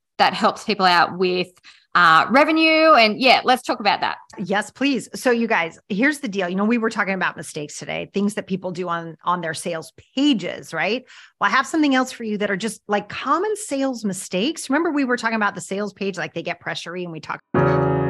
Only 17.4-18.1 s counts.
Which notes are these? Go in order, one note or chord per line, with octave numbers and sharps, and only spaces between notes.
E2 C#3 F#3 C#4